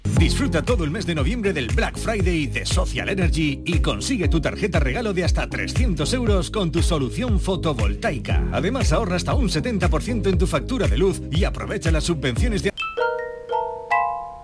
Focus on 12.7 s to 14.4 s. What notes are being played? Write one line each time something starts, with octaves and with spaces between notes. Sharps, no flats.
E6 E7 G7
A#4 B4 D#5 A#5 F6
A#6
A#4 B4 E5 A5 A#5
F5 G#5 B5 C6 B6 E7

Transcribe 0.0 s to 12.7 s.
Disfruta todo el mes de noviembre del Black Friday de Social Energy y consigue tu tarjeta regalo de hasta 300 euros con tu solución fotovoltaica. Además ahorra hasta un 70% en tu factura de luz y aprovecha las subvenciones de